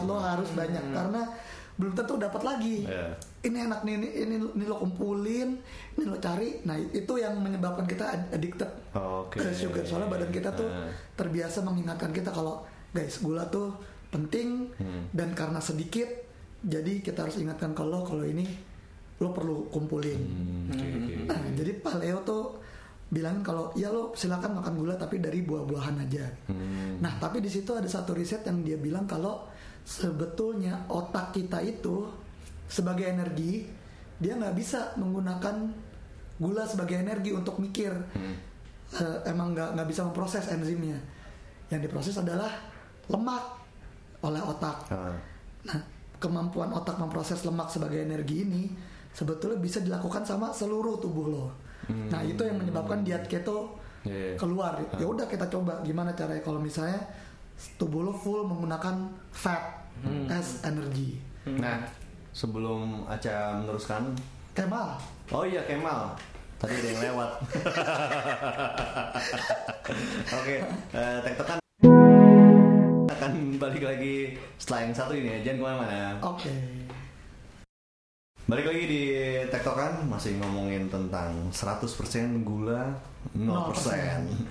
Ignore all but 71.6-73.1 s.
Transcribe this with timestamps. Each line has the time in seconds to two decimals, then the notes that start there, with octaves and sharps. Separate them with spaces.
71.83 E3 G#3 B3 B4